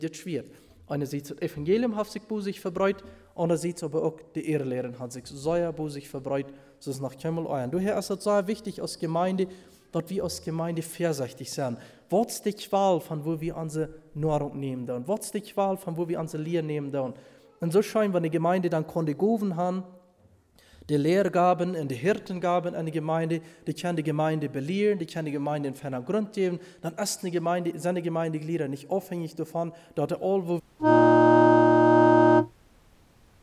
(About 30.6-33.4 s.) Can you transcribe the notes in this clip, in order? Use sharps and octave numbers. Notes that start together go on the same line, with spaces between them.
A#2 D#4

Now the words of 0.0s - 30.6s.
das schwer. Einerseits das Evangelium hat sich bei sich verbreitet, andererseits aber auch die Ehrlehrer haben sich sehr bei sich verbreitet, so ist noch keinmal euer. Daher ist es sehr wichtig als Gemeinde, dass wir als Gemeinde vorsichtig sind. Was die Qual, von wo wir unsere Nahrung nehmen? Was ist die Qual, von wo wir unsere Lehre nehmen? Und so scheint, wenn die Gemeinde dann konnte Goven haben, die Lehrgaben und die Hirtengaben an die Gemeinde, die kann die Gemeinde belehren, die kann die Gemeinde in ferner Grund geben, dann ist die Gemeinde, seine Gemeindeglieder nicht abhängig davon, dass all, wo